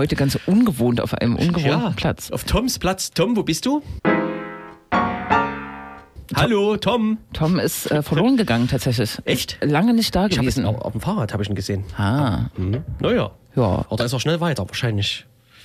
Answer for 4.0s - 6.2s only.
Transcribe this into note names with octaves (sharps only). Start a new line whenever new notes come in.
E3 F3 G#3 C4 D#4 E4
C2 F#2 A#3 C#6
C#2 A4 A5 A#5 D6 F6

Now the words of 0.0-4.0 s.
heute ganz ungewohnt auf einem ungewohnten Platz. auf Toms Platz. Tom, wo bist du?